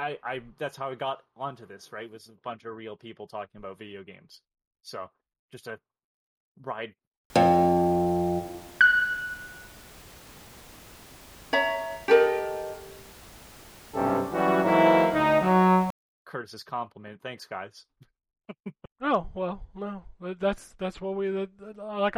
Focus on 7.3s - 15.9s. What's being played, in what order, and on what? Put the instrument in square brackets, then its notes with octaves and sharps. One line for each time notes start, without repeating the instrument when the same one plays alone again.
[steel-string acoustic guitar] F2
[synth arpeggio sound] F#6
[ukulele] C#5 E5 A#5
G4 A4 A#4 D#5
[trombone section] B1 G2 C3 C#4 G4 A4
E3 F#3 G3 C#4 F#4
G#2 E3 F#3 A#3 E4
D2 D#4
F#3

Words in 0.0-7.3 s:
I I that's how I got onto this, right? Was a bunch of real people talking about video games. So just a ride